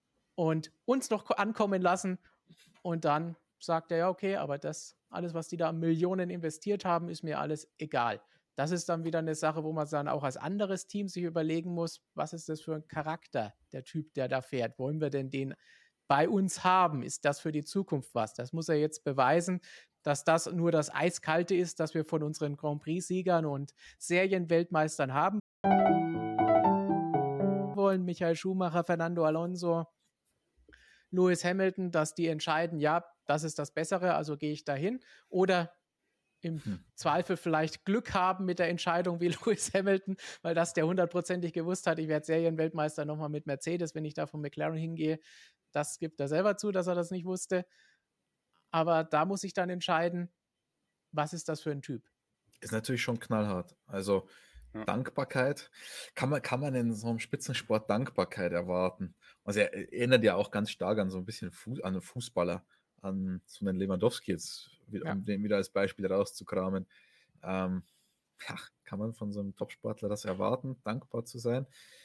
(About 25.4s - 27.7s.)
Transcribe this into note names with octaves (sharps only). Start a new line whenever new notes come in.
G3 G5
F#5
E5
E3 F#5
A2
A2 F#5
E5
F#5
G3 A5
E3 G5
C#3 F#5
G3